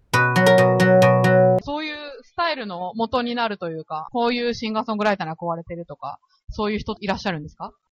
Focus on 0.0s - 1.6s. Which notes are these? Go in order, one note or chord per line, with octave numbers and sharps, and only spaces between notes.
B2 B4
F#3
A#4
B2
F#3
B2
F#3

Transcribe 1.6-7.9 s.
そういうスタイルの元になるというか、こういうシンガーソングライターに憧れてるとか、そういう人いらっしゃるんですか？